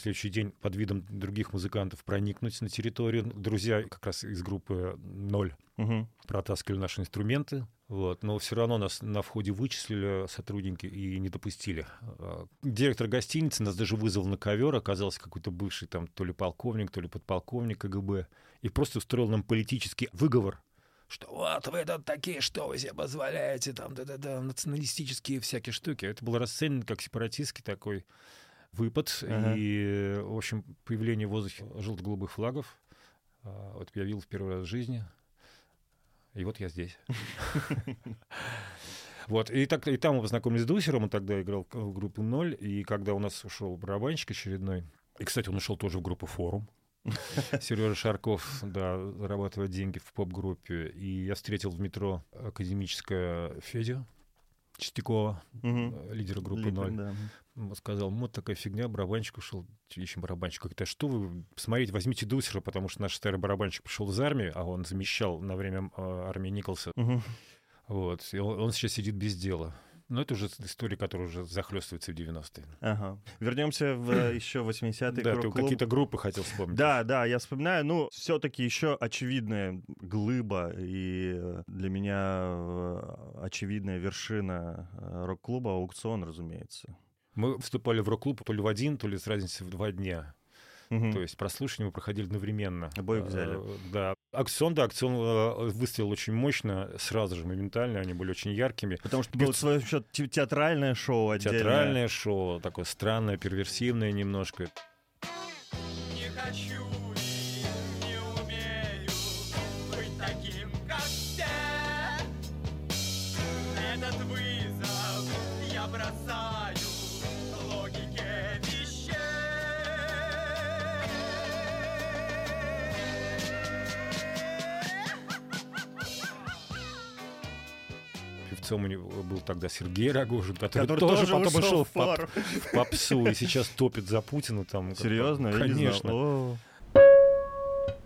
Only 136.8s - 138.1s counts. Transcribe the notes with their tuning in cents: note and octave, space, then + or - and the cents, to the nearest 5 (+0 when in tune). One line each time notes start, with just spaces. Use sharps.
C#5 -5